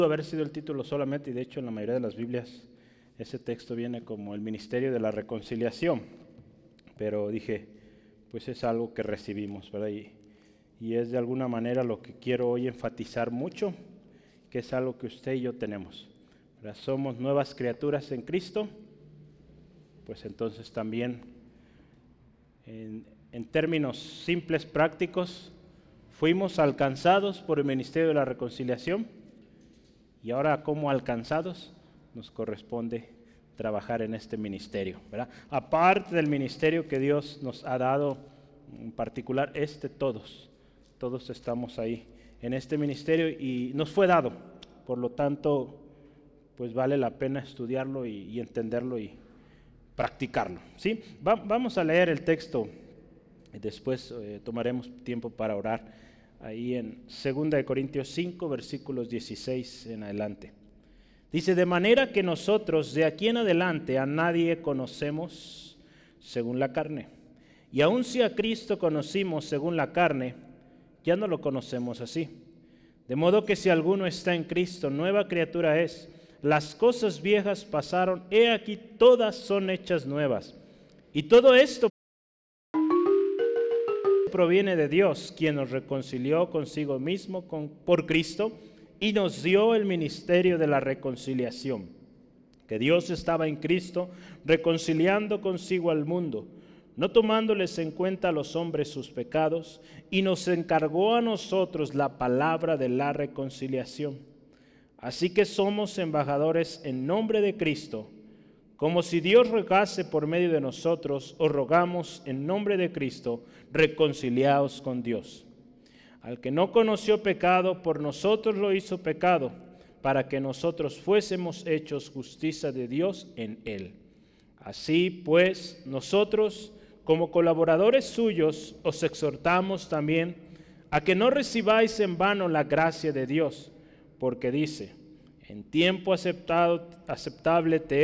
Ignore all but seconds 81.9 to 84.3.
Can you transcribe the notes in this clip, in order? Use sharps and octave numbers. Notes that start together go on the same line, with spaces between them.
D#4
F4
G4
A#4
A#4
A#4
G#4
G4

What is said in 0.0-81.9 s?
haber sido el título solamente, y de hecho en la mayoría de las Biblias ese texto viene como el ministerio de la reconciliación. Pero dije, pues es algo que recibimos, ¿verdad? Y, y es de alguna manera lo que quiero hoy enfatizar mucho, que es algo que usted y yo tenemos. ¿verdad? Somos nuevas criaturas en Cristo, pues entonces también en, en términos simples, prácticos, fuimos alcanzados por el ministerio de la reconciliación y ahora como alcanzados nos corresponde trabajar en este ministerio. Aparte del ministerio que Dios nos ha dado, en particular este, todos, todos estamos ahí en este ministerio y nos fue dado. Por lo tanto, pues vale la pena estudiarlo y, entenderlo y practicarlo. ¿sí? vamos a leer el texto después eh, tomaremos tiempo para orar ahí en 2 Corintios 5, versículos 16 en adelante. Dice, de manera que nosotros de aquí en adelante a nadie conocemos según la carne. Y aun si a Cristo conocimos según la carne, ya no lo conocemos así. De modo que si alguno está en Cristo, nueva criatura es. Las cosas viejas pasaron, he aquí todas son hechas nuevas. Y todo esto